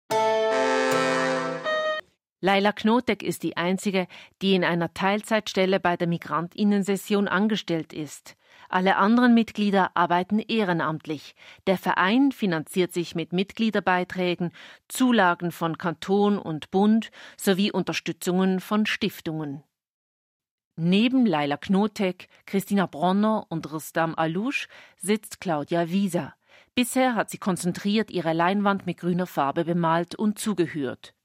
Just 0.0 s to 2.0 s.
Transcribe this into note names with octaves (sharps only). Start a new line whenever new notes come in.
A3 A4
C3
E3
D#5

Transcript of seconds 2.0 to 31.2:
Laila Knotek ist die einzige, die in einer Teilzeitstelle bei der Migrantinnensession angestellt ist. Alle anderen Mitglieder arbeiten ehrenamtlich. Der Verein finanziert sich mit Mitgliederbeiträgen, Zulagen von Kanton und Bund sowie Unterstützungen von Stiftungen. Neben Laila Knotek, Christina Bronner und Rustam Alouche sitzt Claudia Wieser. Bisher hat sie konzentriert ihre Leinwand mit grüner Farbe bemalt und zugehört.